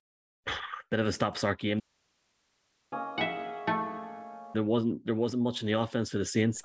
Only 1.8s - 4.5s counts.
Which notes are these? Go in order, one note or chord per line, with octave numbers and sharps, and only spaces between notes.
A#3 C#4 D#5
G#4 D#5 E5 F#5
A3